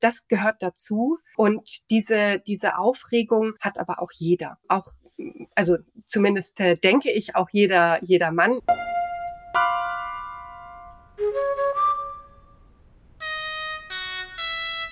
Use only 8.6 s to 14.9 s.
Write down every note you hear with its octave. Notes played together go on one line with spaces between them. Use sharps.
F5
F5 B5 C6 D6 F6 F#6
G#4
C#5
C#5
D6
D#5
F#4
E5